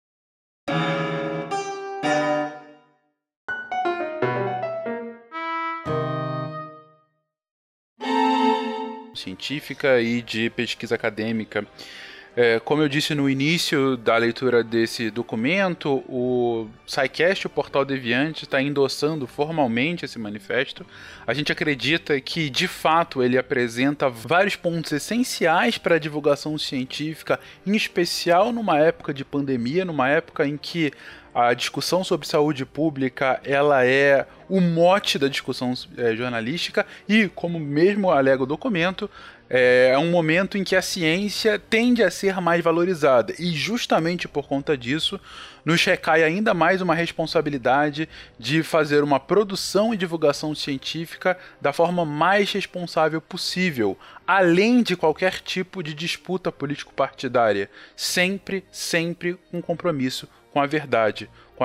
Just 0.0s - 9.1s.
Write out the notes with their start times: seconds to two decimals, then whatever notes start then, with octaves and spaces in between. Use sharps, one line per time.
0.68 D#2 C#3 E3
1.51 G4
2.03 D3 B3 A#4
3.48 F#6
3.72 F#5
3.85 F4
4.00 D#4
4.22 B2
4.36 G3
4.47 F#5
4.63 E5
4.86 A#3
5.33 E4
5.86 C3 D#3 D#5
8.01 A#3 C4 A4 A#5